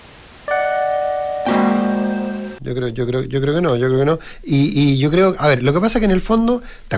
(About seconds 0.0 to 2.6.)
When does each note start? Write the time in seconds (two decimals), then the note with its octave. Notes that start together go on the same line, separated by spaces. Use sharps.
0.48 D5 D#5 F#5
1.46 G#3 A#3 F#4 C5 G5